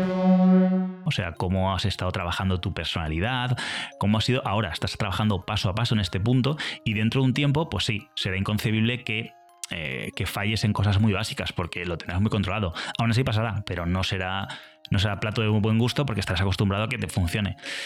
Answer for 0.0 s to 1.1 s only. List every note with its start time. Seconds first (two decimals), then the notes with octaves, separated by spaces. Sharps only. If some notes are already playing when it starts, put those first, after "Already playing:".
Already playing: F#3